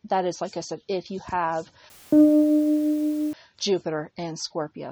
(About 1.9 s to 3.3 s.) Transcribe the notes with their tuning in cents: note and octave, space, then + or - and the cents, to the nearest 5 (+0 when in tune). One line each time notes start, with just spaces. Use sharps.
D4 +45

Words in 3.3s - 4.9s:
Jupiter in Scorpio.